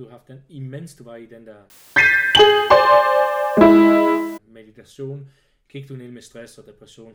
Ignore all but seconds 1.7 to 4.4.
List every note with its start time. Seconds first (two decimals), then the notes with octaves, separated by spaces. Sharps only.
1.96 G6 A6 B6 C7 D#7
2.35 G#4 G#5 F#7
2.70 C5 D5 G#5 C6
3.57 G#3 E4